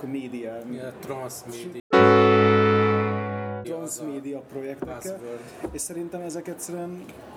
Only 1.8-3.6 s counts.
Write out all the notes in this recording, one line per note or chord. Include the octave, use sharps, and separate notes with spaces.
G#2 C#4 F#4 A4 B4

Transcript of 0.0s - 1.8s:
média, transmédia.